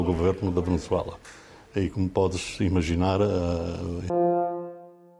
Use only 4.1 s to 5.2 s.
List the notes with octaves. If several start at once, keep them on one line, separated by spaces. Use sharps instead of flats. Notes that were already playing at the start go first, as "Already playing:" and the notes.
Already playing: F3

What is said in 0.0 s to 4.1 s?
governo da Venezuela. E como podes imaginar, eh,